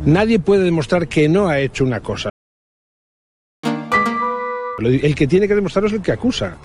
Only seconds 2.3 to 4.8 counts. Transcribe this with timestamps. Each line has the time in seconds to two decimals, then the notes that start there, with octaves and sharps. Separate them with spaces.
3.63 D#3 A#3 D4
3.92 G#3 B4 D6 B6
4.06 A#3
4.22 B4